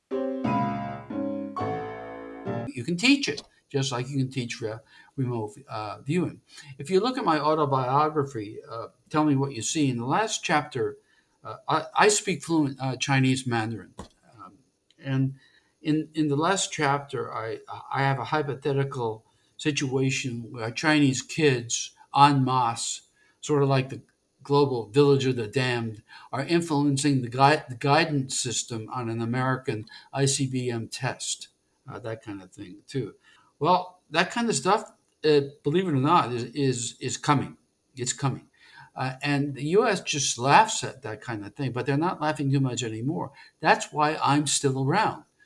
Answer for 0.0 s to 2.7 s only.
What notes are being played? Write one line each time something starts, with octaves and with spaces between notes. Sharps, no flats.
C4 G4 C5 C#5
C#2 A#2 F5 B5 D#7
G#2 C#4
A1 A4 F#5 C#6
A#1 A#2 G3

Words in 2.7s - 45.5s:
You can teach it, just like you can teach re- remote uh, viewing. If you look at my autobiography, uh, tell me what you see. In the last chapter, uh, I, I, speak fluent uh, Chinese Mandarin, um, and in in the last chapter, I I have a hypothetical situation where Chinese kids en masse, sort of like the global village of the damned, are influencing the, gui- the guidance system on an American ICBM test, uh, that kind of thing too. Well, that kind of stuff, uh, believe it or not, is is, is coming. It's coming. Uh, and the U.S. just laughs at that kind of thing, but they're not laughing too much anymore. That's why I'm still around.